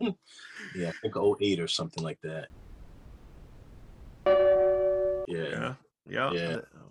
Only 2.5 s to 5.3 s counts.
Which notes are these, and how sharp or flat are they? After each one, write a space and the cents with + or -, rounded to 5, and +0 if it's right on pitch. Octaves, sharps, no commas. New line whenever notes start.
F#4 +0 D5 -25